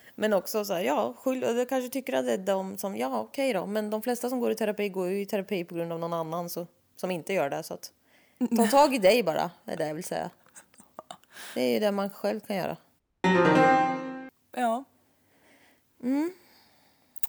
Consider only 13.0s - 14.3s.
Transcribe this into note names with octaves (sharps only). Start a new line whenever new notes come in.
F#3
F3
D#3
C4